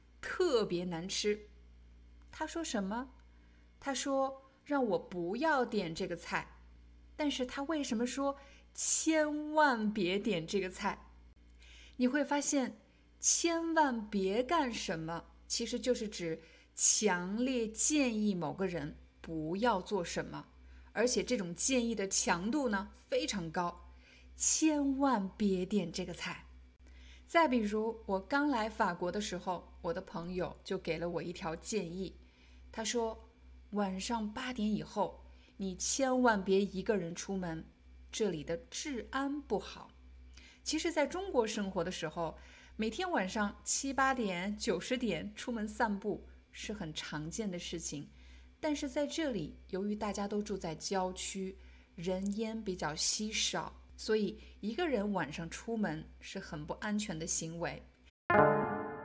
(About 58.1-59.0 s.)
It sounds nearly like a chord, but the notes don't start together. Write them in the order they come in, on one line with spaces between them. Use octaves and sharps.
F4 G#3 D3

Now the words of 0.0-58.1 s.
特别难吃。”他说什么？他说让我不要点这个菜。但是他为什么说？千万别点这个菜，你会发现，千万别干什么，其实就是指强烈建议某个人不要做什么，而且这种建议的强度呢非常高。千万别点这个菜。再比如，我刚来法国的时候，我的朋友就给了我一条建议，他说，晚上八点以后，你千万别一个人出门。这里的治安不好。其实，在中国生活的时候，每天晚上七八点、九十点出门散步是很常见的事情。但是在这里，由于大家都住在郊区，人烟比较稀少，所以一个人晚上出门是很不安全的行为。